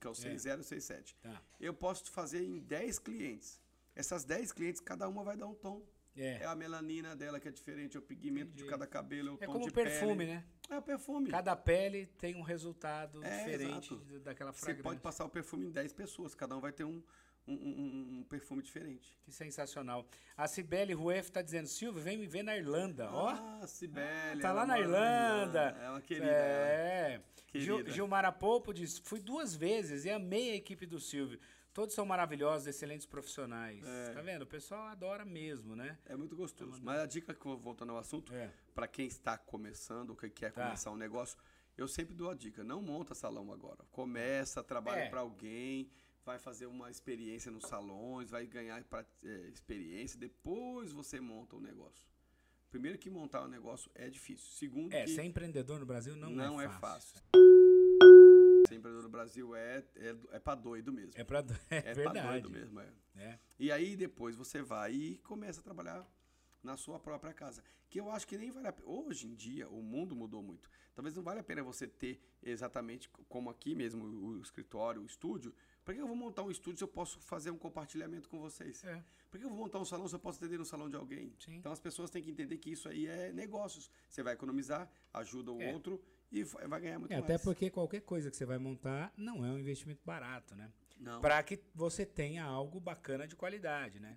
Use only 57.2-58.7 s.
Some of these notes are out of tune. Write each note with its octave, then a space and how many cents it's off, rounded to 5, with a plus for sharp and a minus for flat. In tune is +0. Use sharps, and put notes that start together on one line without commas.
F#4 -15
F#4 -25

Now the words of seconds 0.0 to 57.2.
que é o 6067. Tá. Eu posso fazer em 10 clientes. Essas 10 clientes, cada uma vai dar um tom. É. É a melanina dela que é diferente, é o pigmento de cada cabelo, é o É tom como de o perfume, pele. né? É o perfume. Cada pele tem um resultado É, diferente exato. daquela Você fragrância. pode passar o perfume em 10 pessoas, cada um vai ter um, um, um- um perfume diferente. Que sensacional. A Cibele Rueff tá dizendo, Silvio, vem me ver na Irlanda. Ó, Ah, Cibele. tá ela lá na Irlanda. É uma querida. É. Gil, Querida. Gilmara Popo diz, fui duas vezes e amei a equipe do Silvio. Todos são maravilhosos, excelentes profissionais. É. Tá vendo? O pessoal adora mesmo, né? É muito gostoso. Mas a dica que eu voltando ao assunto, É. para quem está começando ou que quer Tá. começar um negócio, eu sempre dou a dica, não monta salão agora. Começa, trabalha É. para alguém, vai fazer uma experiência nos salões, vai ganhar pra, é, experiência, depois você monta o negócio. Primeiro que montar um negócio é difícil. Segundo É, ser empreendedor no Brasil não, não, é é fácil. fácil.